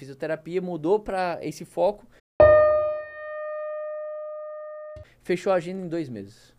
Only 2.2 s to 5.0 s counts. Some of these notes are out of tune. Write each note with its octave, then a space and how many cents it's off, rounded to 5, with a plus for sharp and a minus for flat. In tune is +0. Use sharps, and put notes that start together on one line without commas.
D#5 -40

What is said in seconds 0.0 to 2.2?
fisioterapia, mudou para esse foco,